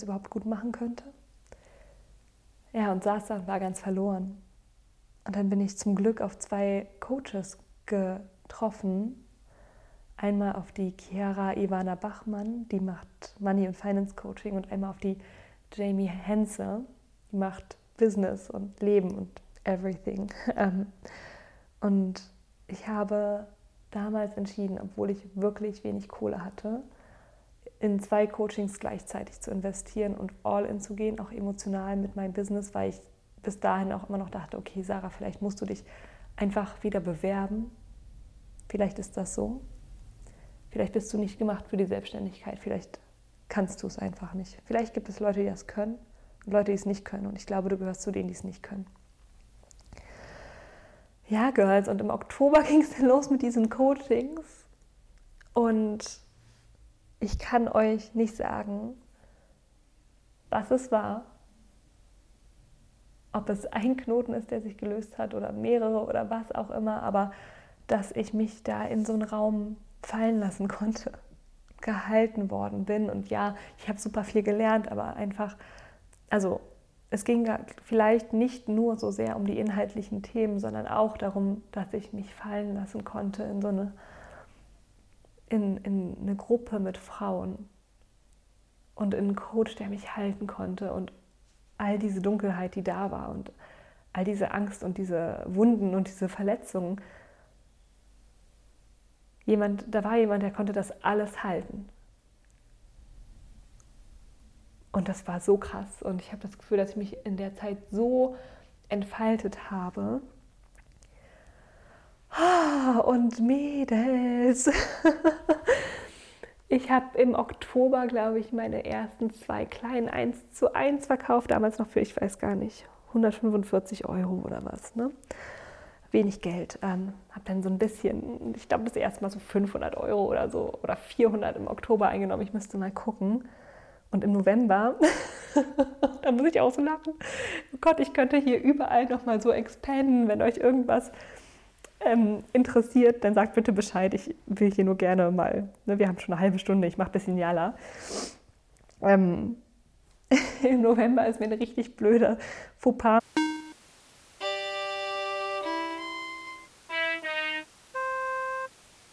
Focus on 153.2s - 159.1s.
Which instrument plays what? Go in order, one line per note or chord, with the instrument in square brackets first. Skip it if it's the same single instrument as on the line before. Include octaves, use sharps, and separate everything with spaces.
[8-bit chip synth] D#4
[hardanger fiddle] G4 D5
E4
C6
[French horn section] E4
D#4
[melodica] C5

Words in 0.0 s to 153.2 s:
überhaupt gut machen könnte. Ja, und saß da und war ganz verloren. Und dann bin ich zum Glück auf zwei Coaches getroffen, einmal auf die Chiara Ivana Bachmann, die macht Money und Finance Coaching und einmal auf die Jamie Hense, die macht Business und Leben und everything. Ähm, und ich habe damals entschieden, obwohl ich wirklich wenig Kohle hatte, in zwei Coachings gleichzeitig zu investieren und all in zu gehen, auch emotional mit meinem Business, weil ich bis dahin auch immer noch dachte, okay, Sarah, vielleicht musst du dich einfach wieder bewerben. Vielleicht ist das so. Vielleicht bist du nicht gemacht für die Selbstständigkeit, vielleicht kannst du es einfach nicht. Vielleicht gibt es Leute, die das können und Leute, die es nicht können. Und ich glaube, du gehörst zu denen, die es nicht können. Ja, Girls, und im Oktober ging es dann los mit diesen Coachings. Und ich kann euch nicht sagen, was es war. Ob es ein Knoten ist, der sich gelöst hat oder mehrere oder was auch immer, aber dass ich mich da in so einen Raum fallen lassen konnte, gehalten worden bin. Und ja, ich habe super viel gelernt, aber einfach, also es ging vielleicht nicht nur so sehr um die inhaltlichen Themen, sondern auch darum, dass ich mich fallen lassen konnte in so eine, in, in eine Gruppe mit Frauen und in einen Coach, der mich halten konnte und all diese Dunkelheit, die da war und all diese Angst und diese Wunden und diese Verletzungen, jemand, da war jemand, der konnte das alles halten. Und das war so krass. Und ich habe das Gefühl, dass ich mich in der Zeit so entfaltet habe. Ah, und Mädels. Ich habe im Oktober, glaube ich, meine ersten zwei kleinen 1 zu 1 verkauft. Damals noch für, ich weiß gar nicht, 145 Euro oder was. Ne? wenig Geld. Ähm, habe dann so ein bisschen, ich glaube, das erste Mal so 500 Euro oder so oder 400 im Oktober eingenommen. Ich müsste mal gucken. Und im November, da muss ich auch so lachen. Oh Gott, ich könnte hier überall nochmal so expanden. Wenn euch irgendwas ähm, interessiert, dann sagt bitte Bescheid. Ich will hier nur gerne mal, ne, wir haben schon eine halbe Stunde, ich mache ein bisschen Jala. Ähm, im November ist mir ein richtig blöder Fauxpas